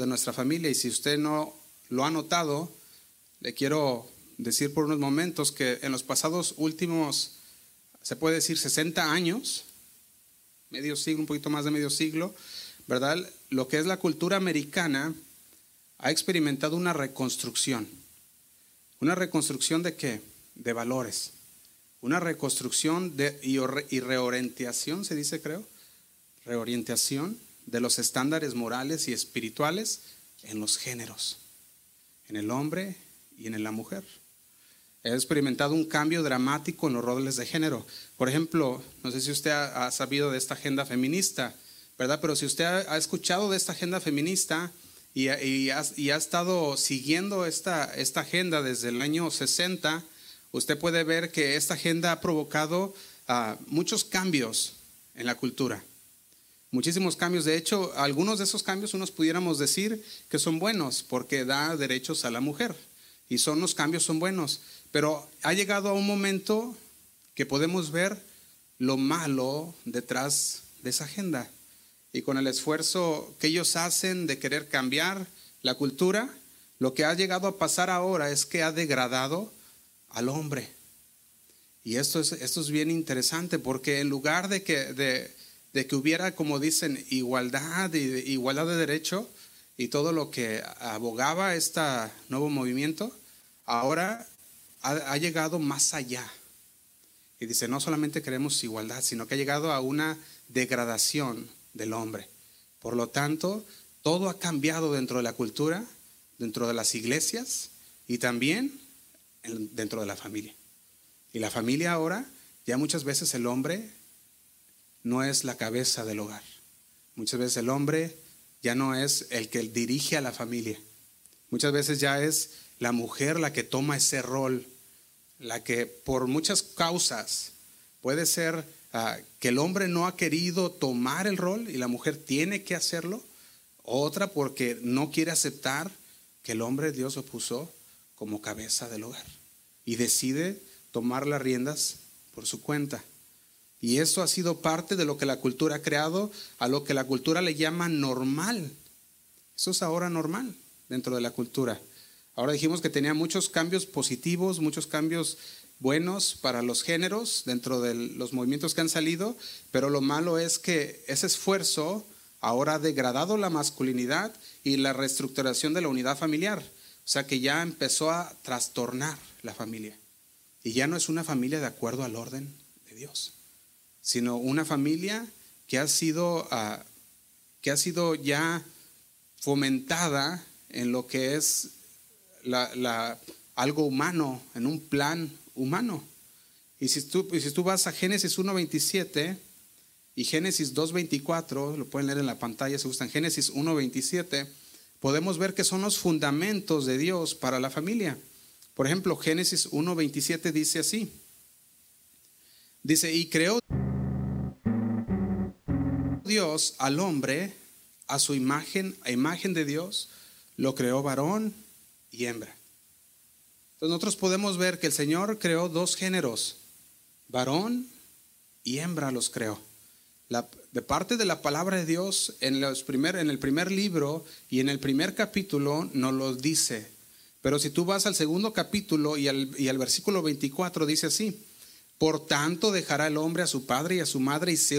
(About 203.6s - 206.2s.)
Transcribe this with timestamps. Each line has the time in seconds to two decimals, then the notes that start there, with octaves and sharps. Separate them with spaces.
203.70 D#2 C3 G3
204.66 A2 G#3 A#3
205.08 B1 G2 F#3 G3
205.68 C2 F2 C3 C#4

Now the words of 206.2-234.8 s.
Dios al hombre a su imagen, a imagen de Dios, lo creó varón y hembra. Entonces nosotros podemos ver que el Señor creó dos géneros, varón y hembra los creó. De parte de la palabra de Dios, en, los primer, en el primer libro y en el primer capítulo nos lo dice. Pero si tú vas al segundo capítulo y al, y al versículo 24 dice así, por tanto, dejará el hombre a su padre y a su madre y se